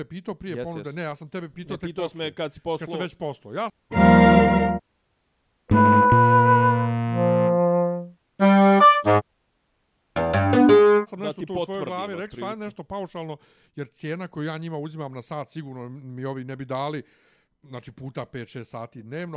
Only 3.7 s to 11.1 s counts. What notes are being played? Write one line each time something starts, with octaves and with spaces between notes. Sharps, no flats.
D#2 F3 G3 A#4 F5
G#2 A3 B4
A#2
F3
G3
D5
G#2
E2
G2
B3
G#3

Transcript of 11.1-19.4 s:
sam nešto tu u svojoj glavi rekao, sad nešto paušalno, jer cijena koju ja njima uzimam na sat, sigurno mi ovi ne bi dali znači puta 5-6 sati dnevno.